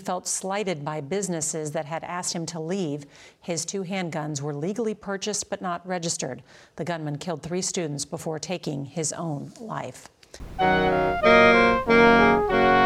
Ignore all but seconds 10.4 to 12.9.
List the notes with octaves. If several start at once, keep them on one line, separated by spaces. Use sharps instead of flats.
F#2 D#3 F#3 F#5
F5
A#2 F#3 A#3 D#5
C5
F#2 D#3 A#3
G#4
C#3 F#3 A#3 F#4